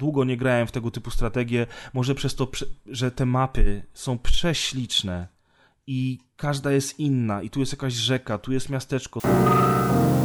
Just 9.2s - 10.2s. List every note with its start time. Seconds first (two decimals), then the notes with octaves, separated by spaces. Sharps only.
9.24 C2 A#2 F#3 A3 D4
9.46 D#6
9.57 E6
9.89 F2 C3 D#3 G3 A#3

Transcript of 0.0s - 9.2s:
długo nie grałem w tego typu strategie, może przez to, że te mapy są prześliczne i każda jest inna i tu jest jakaś rzeka, tu jest miasteczko,